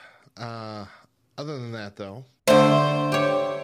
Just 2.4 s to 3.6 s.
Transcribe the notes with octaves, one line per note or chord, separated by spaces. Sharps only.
D3 A3 C5
G4 C#5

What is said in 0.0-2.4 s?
uh other than that though,